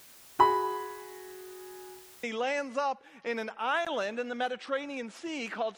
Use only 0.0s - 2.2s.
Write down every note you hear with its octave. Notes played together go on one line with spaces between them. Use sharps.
F#4 G#4 B5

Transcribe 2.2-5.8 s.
he lands up in an island in the Mediterranean Sea called